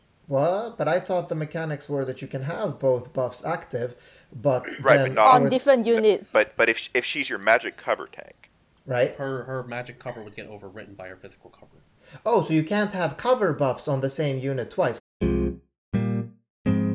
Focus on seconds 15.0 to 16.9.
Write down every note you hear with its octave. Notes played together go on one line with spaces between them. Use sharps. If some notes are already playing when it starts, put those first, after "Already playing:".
C2 C3 F3 G#3
A#2 G3 A#3
G#2 F3 G#3 C4